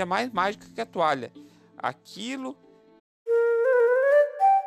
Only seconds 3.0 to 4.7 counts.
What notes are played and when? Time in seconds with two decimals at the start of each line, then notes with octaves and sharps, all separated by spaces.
3.28 A#4
3.65 C5
3.73 B4
3.80 A#4
3.88 B4
3.96 C5
4.03 C#5
4.12 D5
4.41 G5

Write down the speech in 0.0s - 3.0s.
mais mágica que a toalha. Aquilo